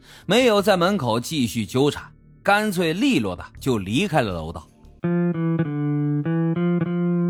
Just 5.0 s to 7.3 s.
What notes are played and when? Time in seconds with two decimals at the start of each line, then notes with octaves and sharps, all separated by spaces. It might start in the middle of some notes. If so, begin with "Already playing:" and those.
5.04 F3
5.34 E3
5.59 E3
5.65 D3
6.25 E3
6.56 F3
6.81 E3
6.86 F3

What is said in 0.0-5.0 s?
没有在门口继续纠缠，干脆利落的就离开了楼道。